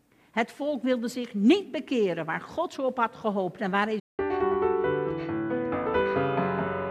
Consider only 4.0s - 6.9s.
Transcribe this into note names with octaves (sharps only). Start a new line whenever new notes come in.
D4 G4
F#4
G3 F#4
F#4
F#4 A4
D3 B4
E3
A2
B3
A1
A4
G3 B4
C#3
F#2
F#2